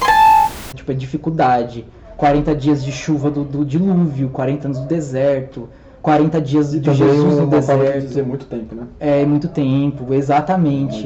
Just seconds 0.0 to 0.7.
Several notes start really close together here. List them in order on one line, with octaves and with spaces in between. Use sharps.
C6 G#5 A5